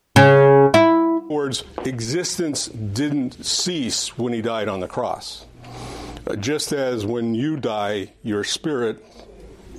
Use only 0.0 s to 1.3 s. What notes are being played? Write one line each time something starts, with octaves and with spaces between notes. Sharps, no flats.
C#3
E4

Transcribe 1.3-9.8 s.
words, existence didn't cease when he died on the cross. Uh, just as when you die, your spirit,